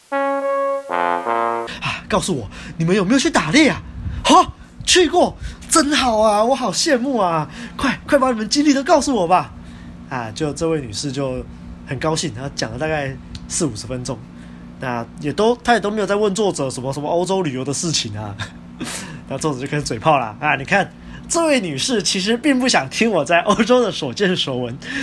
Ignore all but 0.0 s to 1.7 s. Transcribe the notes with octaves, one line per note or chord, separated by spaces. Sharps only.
C#4
C#5
F2
A#2